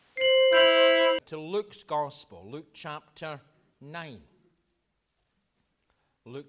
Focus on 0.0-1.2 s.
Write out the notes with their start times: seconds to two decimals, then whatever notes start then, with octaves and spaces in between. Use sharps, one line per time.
0.17 C5 C7 F#7
0.53 E4 G6 F7 F#7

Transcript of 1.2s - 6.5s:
to Luke's Gospel, Luke chapter 9. Luke